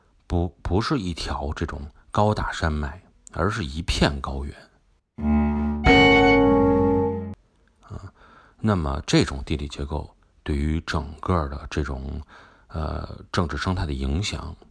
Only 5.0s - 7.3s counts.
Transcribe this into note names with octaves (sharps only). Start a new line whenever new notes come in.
D2
G1 A2 C#4 A#4 F#5 A5
F#2 G#3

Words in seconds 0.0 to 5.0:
不不是一条这种高大山脉，而是一片高原，